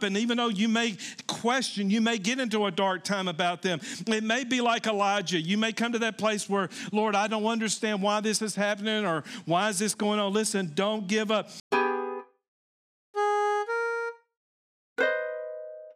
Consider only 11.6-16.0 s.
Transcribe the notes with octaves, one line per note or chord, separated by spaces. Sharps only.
B3 G4 G#4
G#4
A#4
B4 C5 D#5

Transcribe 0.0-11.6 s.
And even though you may question, you may get into a dark time about them, it may be like Elijah. You may come to that place where, Lord, I don't understand why this is happening or why is this going on. Listen, don't give up.